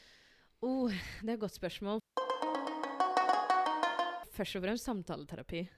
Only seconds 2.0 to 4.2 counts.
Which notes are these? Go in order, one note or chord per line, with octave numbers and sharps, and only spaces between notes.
C5
C5
D#4
C#4
D#4
C#4
F#4
F#4
F#4
G#4
F#4
D#4
F4
F4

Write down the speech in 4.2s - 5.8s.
Først og fremst samtaleterapi.